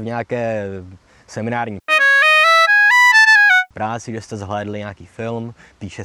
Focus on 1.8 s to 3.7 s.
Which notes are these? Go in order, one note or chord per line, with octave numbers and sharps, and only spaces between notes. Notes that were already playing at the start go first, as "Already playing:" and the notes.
D#5
C#5
D#5
E5
G#5
B5
A5
A5
G#5
F#5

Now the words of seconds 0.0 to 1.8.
v nějaké seminární